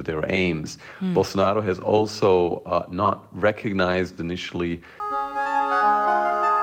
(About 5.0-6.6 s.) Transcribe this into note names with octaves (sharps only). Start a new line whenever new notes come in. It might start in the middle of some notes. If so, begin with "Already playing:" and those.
Already playing: G#4
C#4
C#4 G#5
A5
G#5
G#4
F#5
G#3
F4 F#5
F5
G#4
A5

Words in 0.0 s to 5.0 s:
of their aims. Mm. Bolsonaro has also uh, not recognized initially